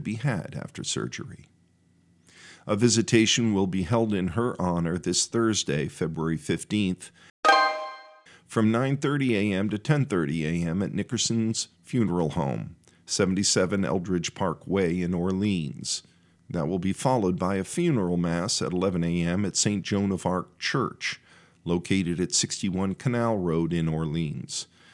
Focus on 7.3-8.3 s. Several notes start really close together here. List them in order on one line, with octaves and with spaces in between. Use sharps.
D#5 G5 C6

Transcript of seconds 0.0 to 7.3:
be had after surgery. A visitation will be held in her honor this Thursday, February 15th,